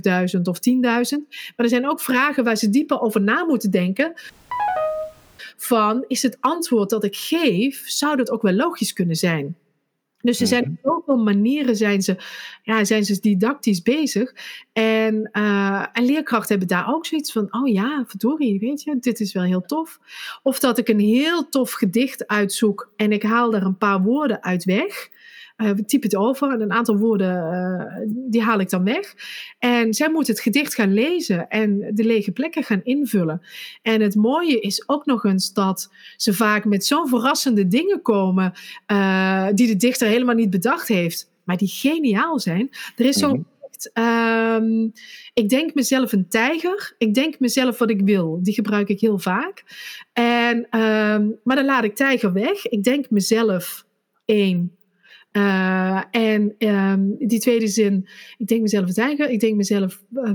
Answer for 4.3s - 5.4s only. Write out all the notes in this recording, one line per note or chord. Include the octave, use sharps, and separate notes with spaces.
B5
G#5
F#5
D#5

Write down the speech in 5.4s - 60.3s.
Van, is het antwoord dat ik geef, zou dat ook wel logisch kunnen zijn? Dus er zijn op zoveel manieren zijn ze, ja, zijn ze didactisch bezig. En, uh, en leerkrachten hebben daar ook zoiets van, oh ja, verdorie, weet je, dit is wel heel tof. Of dat ik een heel tof gedicht uitzoek en ik haal er een paar woorden uit weg. Uh, typ het over en een aantal woorden uh, die haal ik dan weg. En zij moeten het gedicht gaan lezen en de lege plekken gaan invullen. En het mooie is ook nog eens dat ze vaak met zo'n verrassende dingen komen uh, die de dichter helemaal niet bedacht heeft, maar die geniaal zijn. Er is zo'n Um, ik denk mezelf een tijger. Ik denk mezelf wat ik wil. Die gebruik ik heel vaak. En, um, maar dan laat ik tijger weg. Ik denk mezelf één. Uh, en um, die tweede zin, ik denk mezelf het eigen, ik denk mezelf uh,